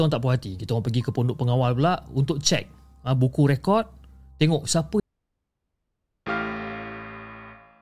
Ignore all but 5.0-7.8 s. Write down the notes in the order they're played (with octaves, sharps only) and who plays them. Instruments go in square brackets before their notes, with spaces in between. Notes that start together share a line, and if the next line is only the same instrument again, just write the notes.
[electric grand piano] A1 A2 G4 F5 F6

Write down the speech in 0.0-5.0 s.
orang tak puas hati, kita orang pergi ke pondok pengawal pula untuk cek ha, buku rekod, tengok siapa